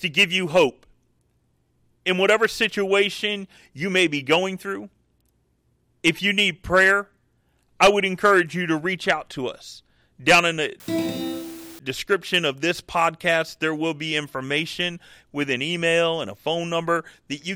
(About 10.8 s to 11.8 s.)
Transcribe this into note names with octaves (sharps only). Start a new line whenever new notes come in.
E4
C4
C4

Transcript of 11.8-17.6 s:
description of this podcast, there will be information with an email and a phone number that you